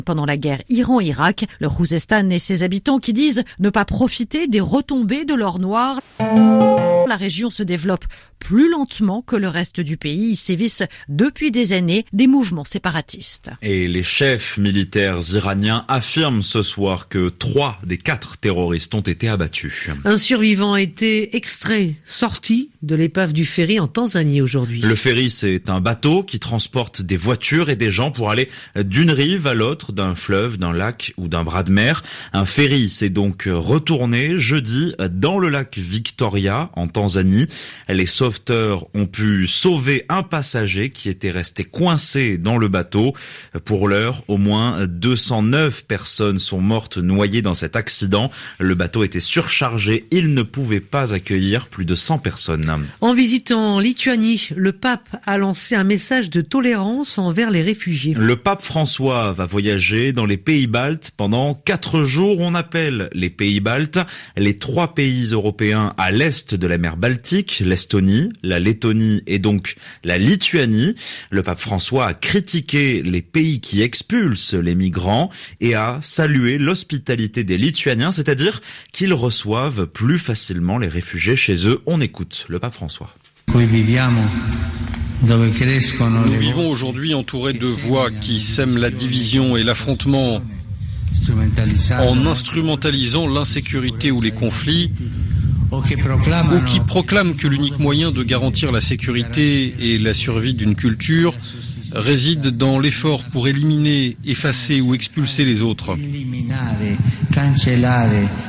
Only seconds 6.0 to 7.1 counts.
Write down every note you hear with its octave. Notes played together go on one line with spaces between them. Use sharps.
A3
C4
G#4
F3